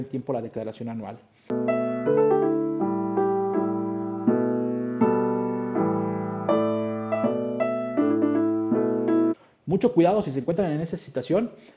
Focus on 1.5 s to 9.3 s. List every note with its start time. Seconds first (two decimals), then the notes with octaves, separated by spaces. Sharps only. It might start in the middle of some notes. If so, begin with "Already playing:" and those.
Already playing: B2 A3
1.68 E5
2.06 D3 A3 B4
2.17 A4
2.31 G4
2.42 E4
2.80 A2 G3
3.17 G4
3.53 A2 G3 E4
4.27 B2 A3
5.01 B2 G3 A4
5.75 A2 E3 G3
6.49 A2 A3 D5
7.12 E5
7.23 B2 A3 D5
7.60 E5
7.97 A2 A3 D4
8.10 E4
8.22 D4
8.35 E4
8.71 B2 A3
9.08 E4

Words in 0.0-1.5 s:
en tiempo la declaración anual.